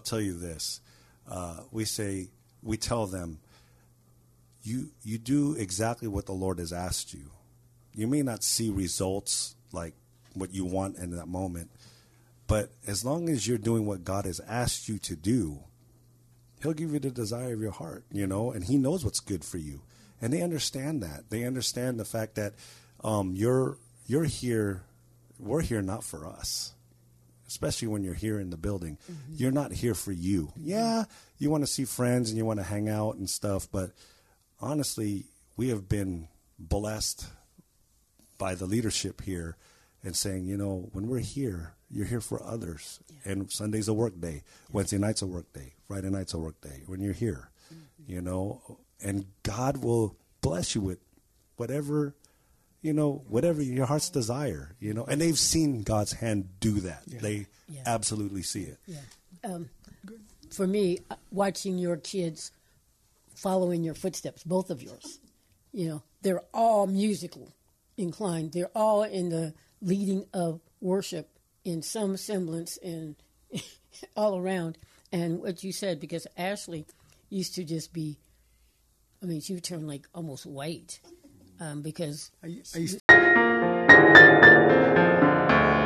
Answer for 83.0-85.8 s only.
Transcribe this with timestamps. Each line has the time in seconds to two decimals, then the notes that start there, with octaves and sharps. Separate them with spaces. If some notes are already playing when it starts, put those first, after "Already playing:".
83.09 F4 A#6
83.36 A#3
83.62 F3
83.88 D3 A#6
84.15 F4 A6
84.42 A#3 A6
84.69 C4
84.96 F3
85.22 D3
85.49 D2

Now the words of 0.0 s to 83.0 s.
tell you this. Uh, we say we tell them you you do exactly what the lord has asked you you may not see results like what you want in that moment but as long as you're doing what god has asked you to do he'll give you the desire of your heart, you know, and he knows what's good for you. And they understand that. They understand the fact that um, you're you're here we're here not for us. Especially when you're here in the building. You're not here for you. Yeah, you want to see friends and you want to hang out and stuff, but honestly, we have been blessed by the leadership here and saying, you know, when we're here, you're here for others. And Sunday's a work day, Wednesday night's a work day, Friday night's a work day. When you're here, you know, and God will bless you with whatever, you know, whatever your heart's desire, you know. And they've seen God's hand do that. They Yeah. absolutely see it. Yeah. Um, for me, uh, watching your kids following your footsteps, both of yours, you know, they're all musical inclined. They're all in the leading of worship in some semblance and all around. And what you said, because Ashley used to just be, I mean, she would turn like almost white um, because I, I used